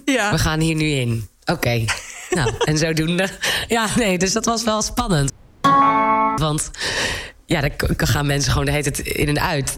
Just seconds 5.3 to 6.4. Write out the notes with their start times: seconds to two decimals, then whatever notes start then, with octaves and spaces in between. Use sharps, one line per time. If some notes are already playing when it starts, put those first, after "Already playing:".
5.64 C#4
5.82 A3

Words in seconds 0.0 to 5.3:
Ja. We gaan hier nu in. Oké. nou, en zodoende. Ja, nee, dus dat was wel spannend.